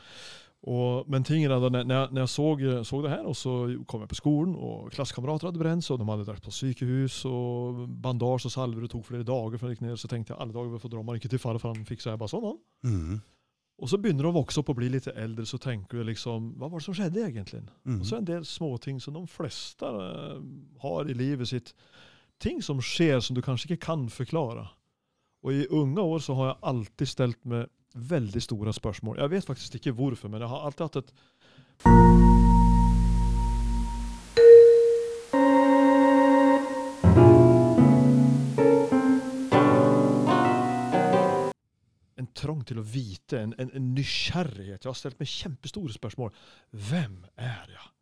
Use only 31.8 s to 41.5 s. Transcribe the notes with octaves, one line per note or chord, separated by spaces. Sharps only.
G1 A#2 F3 A#3 A#5
A#4
C#4 C5 A#5
F2 G#2
B2 D4 E4 F4 G#4
C#3 A3 B3
C#4 A4 A#4
C4
B2 D3 G3 C#4
D#4 F4 F#4
E5
D#3 F#3
B3 C4 G4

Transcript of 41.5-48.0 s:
en trang til å vite, en, en, en nysgjerrighet. Jeg har stelt meg kjempestore spørsmål. Hvem er jeg?